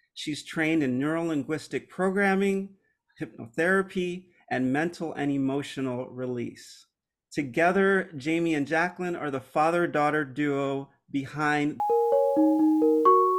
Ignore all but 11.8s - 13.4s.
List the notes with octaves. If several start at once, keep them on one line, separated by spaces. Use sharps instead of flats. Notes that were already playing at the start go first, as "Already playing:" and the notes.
Already playing: G#5
A#4
C#5
D#4
D#4
A#4
F#4 C#6